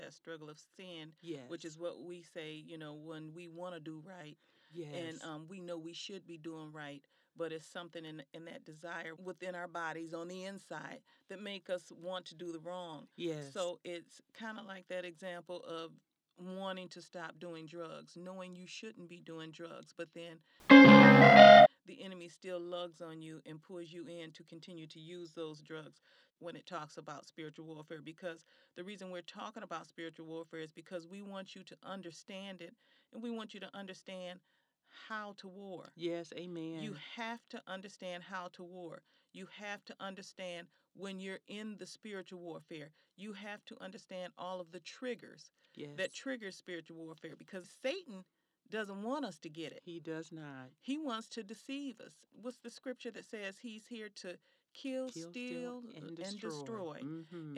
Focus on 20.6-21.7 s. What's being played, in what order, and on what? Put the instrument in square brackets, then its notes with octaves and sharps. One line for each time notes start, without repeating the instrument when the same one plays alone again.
[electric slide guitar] C#4 [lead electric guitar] C5
[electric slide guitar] A2 C#3 G#3
[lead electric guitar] C4
E5 F5
[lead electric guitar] D#5 [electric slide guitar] F5 F#5